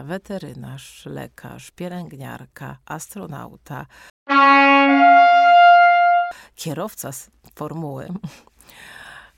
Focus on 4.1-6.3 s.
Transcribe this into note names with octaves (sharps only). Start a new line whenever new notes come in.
C#4
F5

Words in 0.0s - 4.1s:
weterynarz, lekarz, pielęgniarka, astronauta,